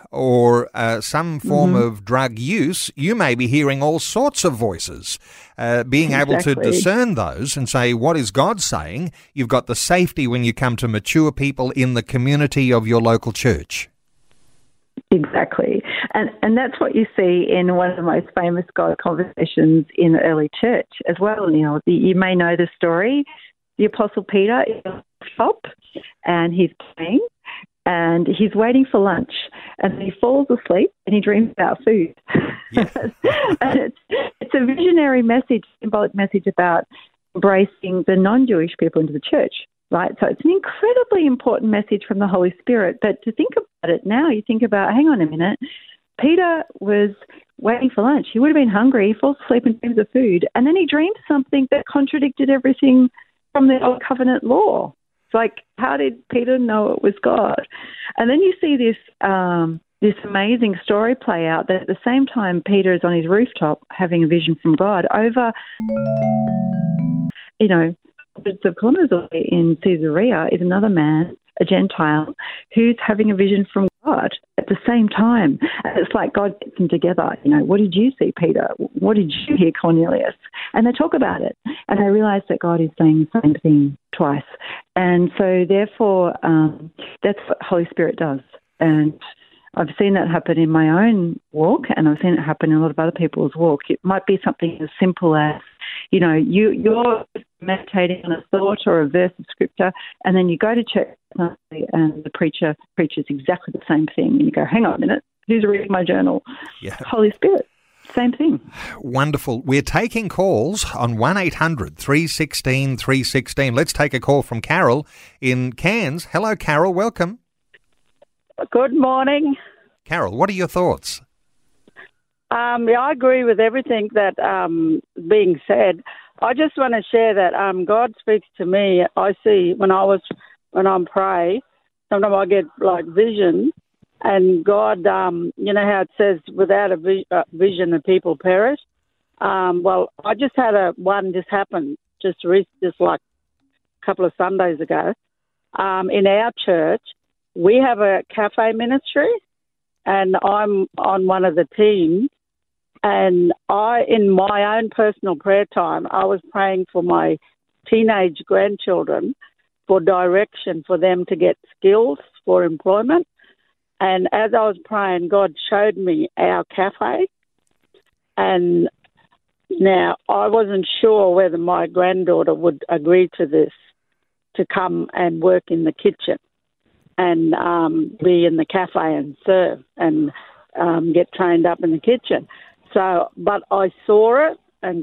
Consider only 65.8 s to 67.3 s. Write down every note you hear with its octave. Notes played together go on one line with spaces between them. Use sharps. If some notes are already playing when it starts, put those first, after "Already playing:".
Already playing: A3
C#5
C#3
E5
E5
A3 F#5
F#3
E3
B3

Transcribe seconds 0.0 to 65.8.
or uh, some form mm-hmm. of drug use, you may be hearing all sorts of voices. Uh, being exactly. able to discern those and say, what is God saying? You've got the safety when you come to mature people in the community of your local church. Exactly. And and that's what you see in one of the most famous God conversations in the early church as well, Neil. You may know the story. The Apostle Peter, rooftop and he's playing and he's waiting for lunch and he falls asleep and he dreams about food. Yeah. and it's, it's a visionary message, symbolic message about embracing the non Jewish people into the church, right? So it's an incredibly important message from the Holy Spirit. But to think about it now, you think about, hang on a minute, Peter was waiting for lunch. He would have been hungry. He falls asleep and dreams of food. And then he dreamed something that contradicted everything from the Old Covenant law. It's like, how did Peter know it was God? And then you see this um, this amazing story play out that at the same time Peter is on his rooftop having a vision from God over,